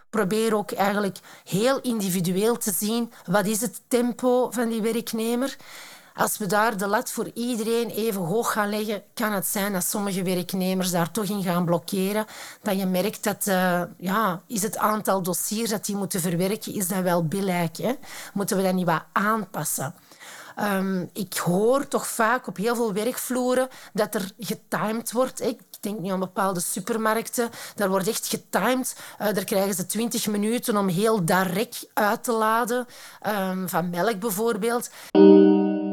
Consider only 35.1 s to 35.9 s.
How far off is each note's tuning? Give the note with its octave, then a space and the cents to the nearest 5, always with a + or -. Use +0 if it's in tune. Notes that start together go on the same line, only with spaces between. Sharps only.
G3 +0 D#4 +0 F#5 +0